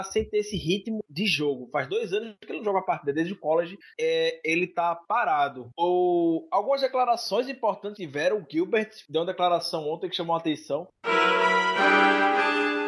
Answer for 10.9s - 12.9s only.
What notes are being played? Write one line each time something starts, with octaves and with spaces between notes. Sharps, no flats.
F#3 E4 A#4 B4
A#4 B5
G3 D4 E4 G4 G#4 G5
D4 G#4 A5